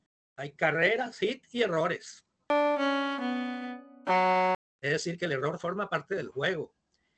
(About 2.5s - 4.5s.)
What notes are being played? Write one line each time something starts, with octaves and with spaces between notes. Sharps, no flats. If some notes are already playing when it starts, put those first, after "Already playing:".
Already playing: D4
C#4
B3
F#3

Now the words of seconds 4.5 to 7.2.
Es decir, que el error forma parte del juego.